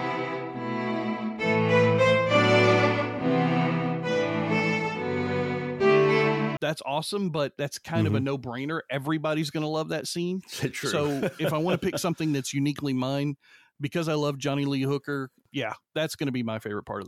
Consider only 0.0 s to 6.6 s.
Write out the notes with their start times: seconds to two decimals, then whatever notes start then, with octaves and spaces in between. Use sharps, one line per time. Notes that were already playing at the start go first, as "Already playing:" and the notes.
Already playing: C3 E3 B3 E4
0.52 B2 A3 E4
1.39 A2 E3 A3 A4
1.69 B4
1.98 C5
2.28 A2 F#3 B3 D4 D5
3.16 C3 E3 B3
4.03 A2 E3 A3 D4 B4
4.48 A4
4.92 G2 D3 F#3 B3
5.80 D3 A3 E4 G4
6.09 A4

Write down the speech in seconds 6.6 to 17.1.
That's awesome, but that's kind of a no brainer. Everybody's going to love that scene. So if I want to pick something that's uniquely mine, because I love Johnny Lee Hooker, yeah, that's going to be my favorite part of